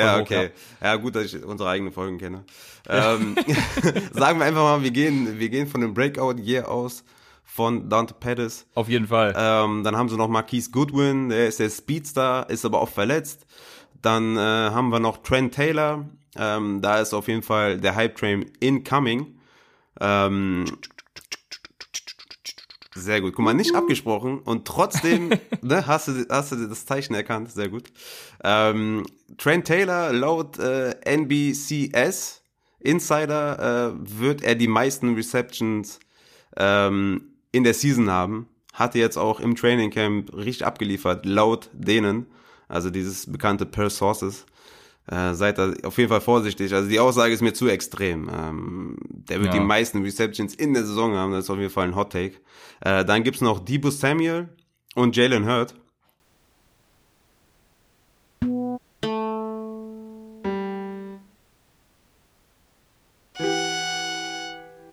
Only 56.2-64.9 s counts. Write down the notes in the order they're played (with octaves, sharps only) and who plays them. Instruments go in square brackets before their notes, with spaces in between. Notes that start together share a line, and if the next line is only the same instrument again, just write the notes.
[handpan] B3
[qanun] A3
[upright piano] G3
[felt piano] E3 G4 [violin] F#5